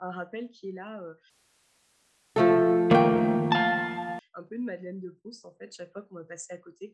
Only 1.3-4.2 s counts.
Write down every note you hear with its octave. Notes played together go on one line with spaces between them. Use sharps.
F3 A3 A4
D#3 A3 A#3 G5
F5 A5